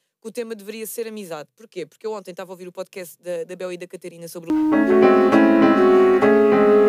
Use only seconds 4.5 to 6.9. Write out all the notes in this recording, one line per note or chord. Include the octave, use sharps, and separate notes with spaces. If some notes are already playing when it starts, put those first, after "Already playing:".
Already playing: D#4
A3 C#4
A3 F#4
G#3 C4
A3 C#4 E4
G#3 C4
F#4
A3 C#4 G#4
G#3 C4